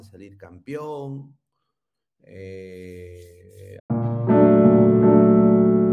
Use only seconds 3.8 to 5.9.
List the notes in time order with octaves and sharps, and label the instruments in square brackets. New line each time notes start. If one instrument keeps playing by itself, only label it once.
[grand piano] A#2
F#3 A3 D4
A#2
F#3 A3 D4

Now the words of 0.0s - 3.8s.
a salir campeón. Eh,